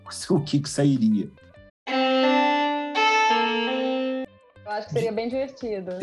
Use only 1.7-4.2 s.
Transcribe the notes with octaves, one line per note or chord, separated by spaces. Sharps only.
C4
D4
A4
A#3
C4